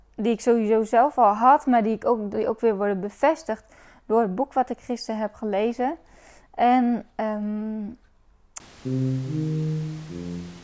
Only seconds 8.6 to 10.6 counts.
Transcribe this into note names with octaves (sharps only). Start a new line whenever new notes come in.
C3
D#3
F2